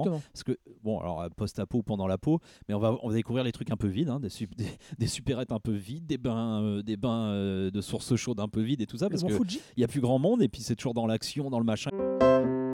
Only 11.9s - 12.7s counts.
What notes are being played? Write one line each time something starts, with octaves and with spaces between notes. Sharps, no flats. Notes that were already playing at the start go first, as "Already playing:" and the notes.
Already playing: G3
C4
C3 C5 E5
C3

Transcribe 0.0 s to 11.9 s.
exactement. Parce que, bon, alors, euh, post-apo ou pendant la peau, mais on va, on va découvrir les trucs un peu vides, hein, des, sup- des, des supérettes un peu vides, des bains, euh, des bains euh, de sources chaudes un peu vides et tout ça, parce Fuji. il y a plus grand monde et puis c'est toujours dans l'action, dans le machin